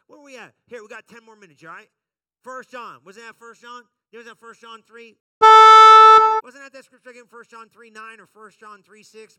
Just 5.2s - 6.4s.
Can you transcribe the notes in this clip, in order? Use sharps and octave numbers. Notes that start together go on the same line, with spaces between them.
A4